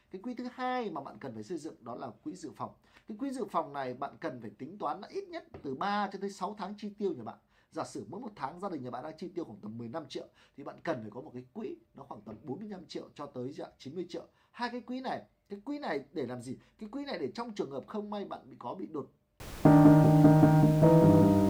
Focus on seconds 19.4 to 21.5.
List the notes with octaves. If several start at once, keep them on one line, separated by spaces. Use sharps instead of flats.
D#3 D4
D#3
D#3
D#3
D#3
D#3
E3 D#4
G2
G2